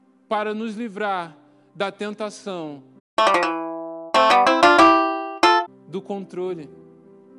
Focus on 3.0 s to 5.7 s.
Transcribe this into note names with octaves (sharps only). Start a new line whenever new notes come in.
A3
G3
F3
E3
A3 C4
G3 B3
C4 E4
D4 F4
E4 G4
F4 A4